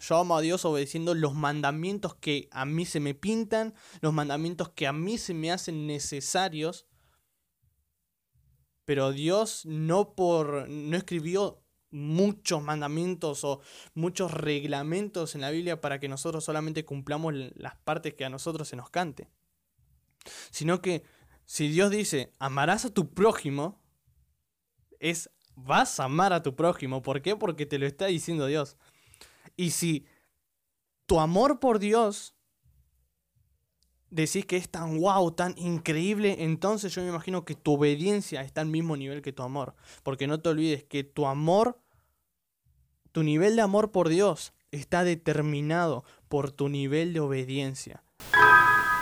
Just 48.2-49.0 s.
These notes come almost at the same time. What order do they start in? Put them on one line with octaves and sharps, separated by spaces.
G#6 B5 G6 D#6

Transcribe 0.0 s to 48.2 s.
Yo amo a Dios obedeciendo los mandamientos que a mí se me pintan, los mandamientos que a mí se me hacen necesarios pero Dios no por no escribió muchos mandamientos o muchos reglamentos en la Biblia para que nosotros solamente cumplamos las partes que a nosotros se nos cante. Sino que si Dios dice, amarás a tu prójimo, es vas a amar a tu prójimo. ¿Por qué? Porque te lo está diciendo Dios. Y si tu amor por Dios decís que es tan wow, tan increíble, entonces yo me imagino que tu obediencia está al mismo nivel que tu amor. Porque no te olvides que tu amor, tu nivel de amor por Dios está determinado por tu nivel de obediencia